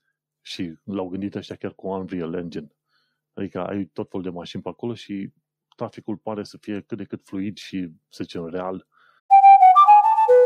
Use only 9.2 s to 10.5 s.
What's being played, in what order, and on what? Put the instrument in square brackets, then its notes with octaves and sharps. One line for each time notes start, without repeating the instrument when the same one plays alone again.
[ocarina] G5
G5
F#5
D6
G#5
A5
A5
B4